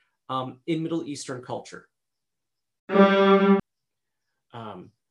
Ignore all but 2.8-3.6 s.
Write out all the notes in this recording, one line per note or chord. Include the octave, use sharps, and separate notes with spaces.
G3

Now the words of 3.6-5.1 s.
Um,